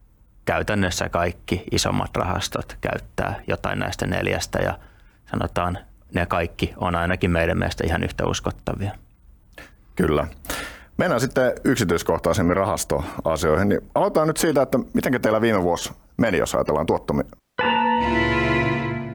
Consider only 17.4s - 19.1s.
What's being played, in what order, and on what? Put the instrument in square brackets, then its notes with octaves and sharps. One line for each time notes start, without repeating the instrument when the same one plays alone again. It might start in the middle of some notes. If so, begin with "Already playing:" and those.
[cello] A#3 [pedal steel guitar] B4 A5 A#5
[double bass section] C#2 A#2 [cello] E4 F4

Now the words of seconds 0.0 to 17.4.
käytännössä kaikki isommat rahastot käyttää jotain näistä neljästä ja sanotaan, ne kaikki on ainakin meidän mielestä ihan yhtä uskottavia. Kyllä. Mennään sitten yksityiskohtaisemmin rahastoasioihin. Niin aloitetaan nyt siitä, että miten teillä viime vuosi meni, jos ajatellaan tuotto